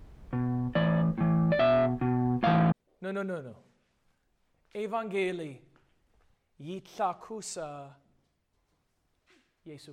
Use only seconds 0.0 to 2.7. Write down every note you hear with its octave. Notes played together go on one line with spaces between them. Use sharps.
B2
A2 E3 D5
A2 E3
D5
B2 E5
B2
A2 E3 F5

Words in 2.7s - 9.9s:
No, no, no, no. Evangeli yitla kusa Jesu